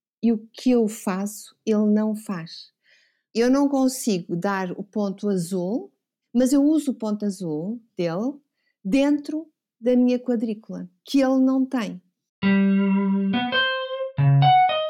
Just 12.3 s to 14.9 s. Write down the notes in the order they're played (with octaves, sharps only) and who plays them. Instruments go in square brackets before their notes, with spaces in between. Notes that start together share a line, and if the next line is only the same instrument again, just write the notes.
[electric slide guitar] G3
B3
C5
C#3
F#5
D#5